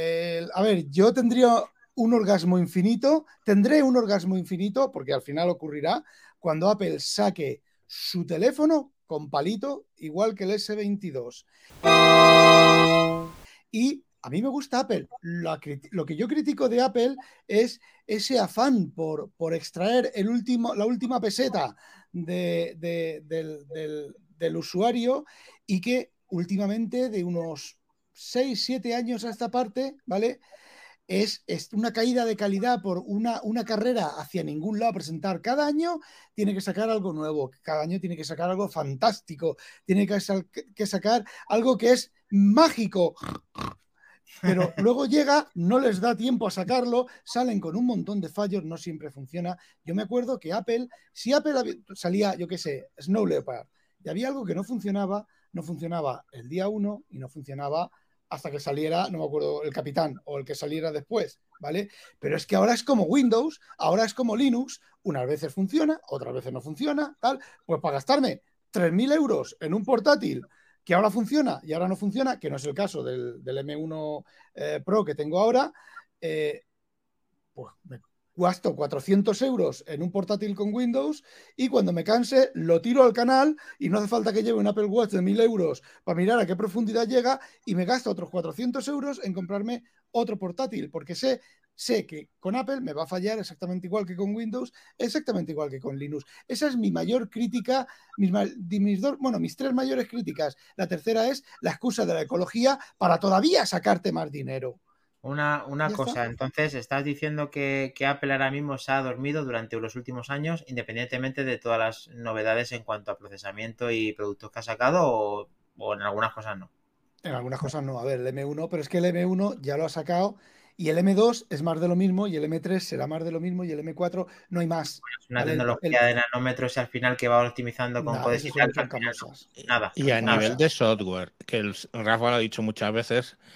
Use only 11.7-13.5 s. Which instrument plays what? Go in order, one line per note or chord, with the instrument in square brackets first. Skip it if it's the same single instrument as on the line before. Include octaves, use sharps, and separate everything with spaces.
[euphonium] E3 [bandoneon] A#3 G4 [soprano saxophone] E5 [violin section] C6 D#6